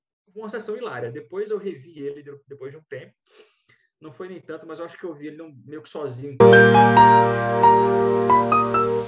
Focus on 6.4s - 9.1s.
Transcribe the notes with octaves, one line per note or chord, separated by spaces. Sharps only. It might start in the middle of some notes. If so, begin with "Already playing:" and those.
Already playing: A#2 G3 A#3
G6
G#5
A#5
A#5
B5
D#6
E6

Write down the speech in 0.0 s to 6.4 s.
uma sessão hilária. Depois eu revi ele depois de um tempo. Não foi nem tanto, mas eu acho que eu vi ele meio que sozinho em